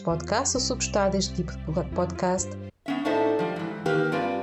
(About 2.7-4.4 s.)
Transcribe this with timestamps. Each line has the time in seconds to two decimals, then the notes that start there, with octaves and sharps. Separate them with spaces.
2.86 B3 C#4 E5
3.05 A2 D4 D#4 A4 C5 E5
3.39 F3 G3
3.56 G#2 E3
3.86 D#3 A#3 D#4 G4 A#4 B4
4.12 G2 G3 C4 F4 B4 G#5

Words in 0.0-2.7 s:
podcast ou se gostar deste tipo de podcast,